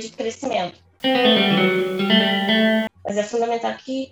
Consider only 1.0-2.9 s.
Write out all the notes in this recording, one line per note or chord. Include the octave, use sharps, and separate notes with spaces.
C4
B3
A3
G3
E3
F#3
G3
A3
G3
A3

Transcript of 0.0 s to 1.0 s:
de crescimento.